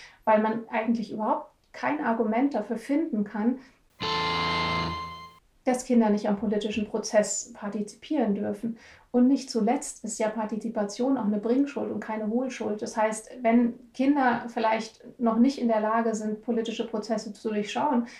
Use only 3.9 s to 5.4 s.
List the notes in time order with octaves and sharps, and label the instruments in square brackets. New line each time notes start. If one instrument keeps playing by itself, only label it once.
[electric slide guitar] E2 A4 [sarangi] C6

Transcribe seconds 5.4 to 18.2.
dass Kinder nicht am politischen Prozess partizipieren dürfen. Und nicht zuletzt ist ja Partizipation auch eine Bringschuld und keine Hohlschuld. Das heißt, wenn Kinder vielleicht noch nicht in der Lage sind, politische Prozesse zu durchschauen,